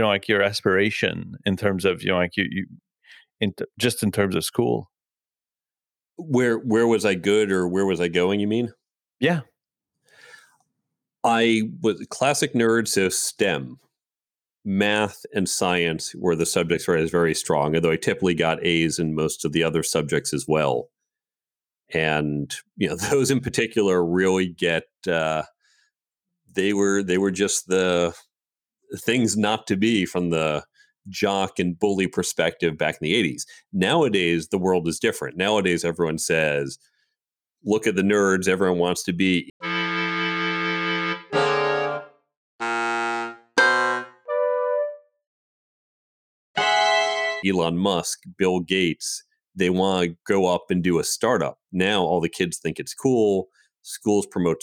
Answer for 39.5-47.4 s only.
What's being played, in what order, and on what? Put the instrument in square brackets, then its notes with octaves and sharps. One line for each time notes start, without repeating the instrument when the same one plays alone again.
[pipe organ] F3 E4 A4
[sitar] D3 A#3 C4 [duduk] G#4 [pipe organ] C#5
[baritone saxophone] A#2
[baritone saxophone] B2 [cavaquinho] C5
[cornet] B4 [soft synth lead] D5
[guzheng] G#4 [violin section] E5 C6 B6 [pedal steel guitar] F#5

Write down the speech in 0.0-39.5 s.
know like your aspiration in terms of you know like you you in t- just in terms of school? Where where was I good or where was I going? You mean? Yeah, I was classic nerd, so STEM, math and science were the subjects where I was very strong. Although I typically got A's in most of the other subjects as well and you know those in particular really get uh, they were they were just the things not to be from the jock and bully perspective back in the 80s. Nowadays the world is different. Nowadays everyone says look at the nerds everyone wants to be